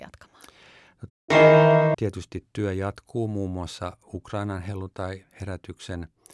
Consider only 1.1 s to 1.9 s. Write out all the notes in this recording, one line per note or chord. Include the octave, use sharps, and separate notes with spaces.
D#3 E3 E4 A#4 C5 D#5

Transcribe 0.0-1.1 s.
jatkamaan? No